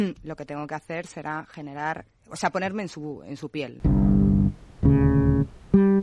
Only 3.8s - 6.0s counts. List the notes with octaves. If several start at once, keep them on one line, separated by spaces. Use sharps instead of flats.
G1 C2 G2
D#1 D2 C#3
G3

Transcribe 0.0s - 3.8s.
lo que tengo que hacer será generar, o sea, ponerme en su, en su piel,